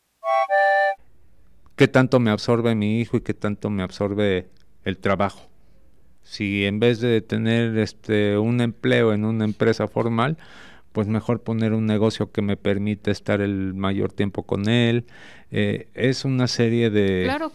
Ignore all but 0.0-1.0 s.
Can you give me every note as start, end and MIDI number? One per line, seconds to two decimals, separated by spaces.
0.24 0.42 76
0.24 0.42 79
0.24 0.42 85
0.48 0.88 74
0.48 0.88 79